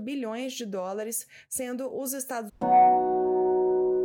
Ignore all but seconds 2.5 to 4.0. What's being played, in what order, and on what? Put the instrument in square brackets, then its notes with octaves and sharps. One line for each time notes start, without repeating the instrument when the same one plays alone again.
[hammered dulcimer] F#3 B3 D#4 F#4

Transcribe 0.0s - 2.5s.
bilhões de dólares, sendo os Estados